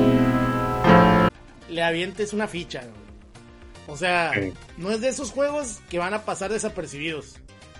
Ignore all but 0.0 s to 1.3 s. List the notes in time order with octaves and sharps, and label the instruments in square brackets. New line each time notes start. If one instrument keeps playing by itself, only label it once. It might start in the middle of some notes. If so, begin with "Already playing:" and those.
Already playing: [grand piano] B2 G#3 C4 E4
A#1 A2 F3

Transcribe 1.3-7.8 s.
le avientes una ficha. O sea, no es de esos juegos que van a pasar desapercibidos.